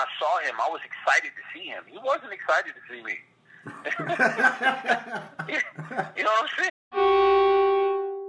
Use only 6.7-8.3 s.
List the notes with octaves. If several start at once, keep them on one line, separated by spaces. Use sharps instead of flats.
F#4 G4